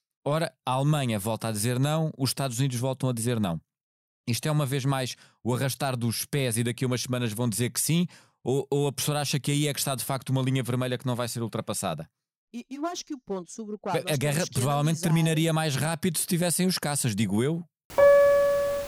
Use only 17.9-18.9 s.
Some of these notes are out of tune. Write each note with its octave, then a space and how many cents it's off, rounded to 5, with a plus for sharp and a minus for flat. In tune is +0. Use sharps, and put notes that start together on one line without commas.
C#5 +40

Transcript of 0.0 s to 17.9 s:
Ora, a Alemanha volta a dizer não, os Estados Unidos voltam a dizer não. Isto é uma vez mais o arrastar dos pés e daqui a umas semanas vão dizer que sim, ou, ou a professora acha que aí é que está de facto uma linha vermelha que não vai ser ultrapassada? Eu acho que o ponto sobre o qual. A guerra provavelmente analisar... terminaria mais rápido se tivessem os caças, digo eu.